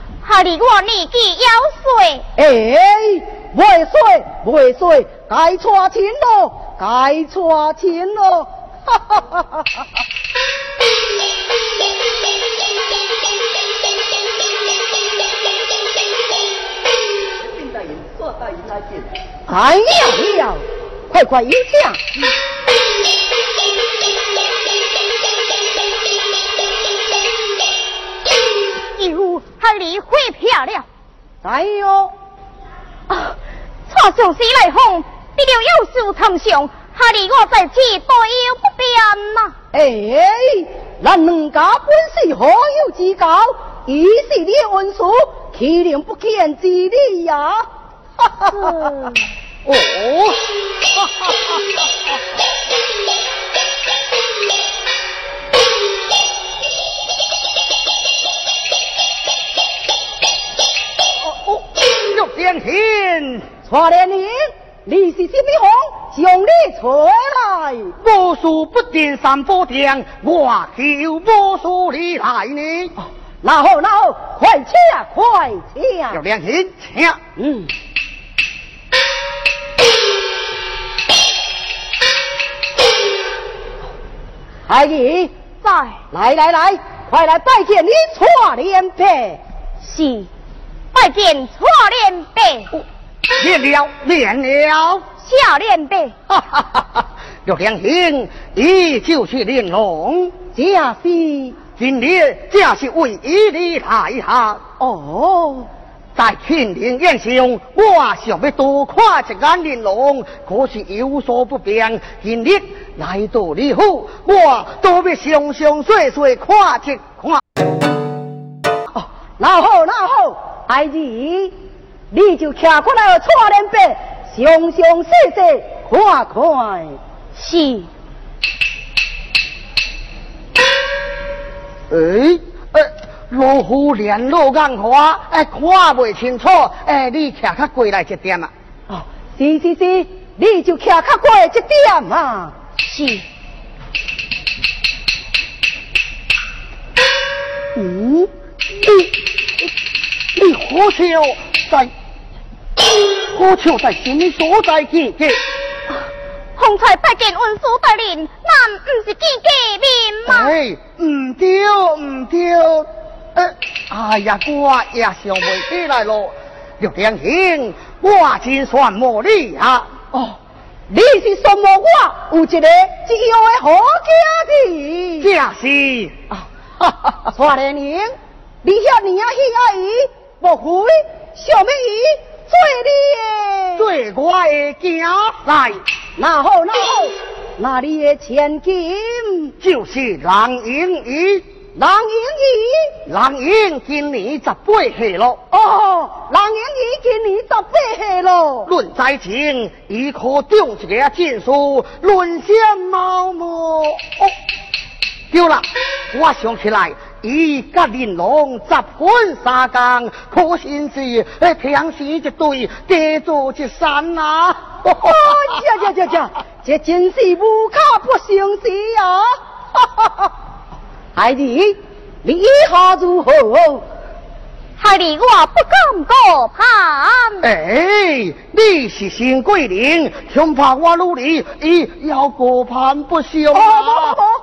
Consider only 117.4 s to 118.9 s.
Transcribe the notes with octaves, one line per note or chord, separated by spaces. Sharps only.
C3 D#3 F#3
D3 B3 A4 C#5 F#5 A5
F4 A4 B4 D5 D#5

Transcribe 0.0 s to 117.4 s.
害你我年纪要岁，哎，未岁未岁，该娶亲咯，该娶亲咯！哈哈哈哈哈！哎呀呀，快快迎驾！义父孩儿会漂了。哎呦，啊，蔡上司来访，你了有事参详，孩儿我在此多有不便呐。哎，咱两家本是好友之交，已是你恩师，岂能不见之理呀？哈哈哈哈哈！哦，哈哈哈哈哦，玉良卿，蔡连宁，你是什么行？将你找来。无数不定三宝殿，我求无数你来呢。那好，那好，快请，快请。玉良卿，请。嗯。孩儿，在来来来，快来拜见你错连伯。是拜见错连伯，练了，练了。夏连伯，哈哈哈哈！玉良兄，你就是玲珑，这是今日正是为你来下。哦。在庆陵宴上，我想要多看一眼玲珑，可是有所不便。今日来到你府，我都要详详细细看一看。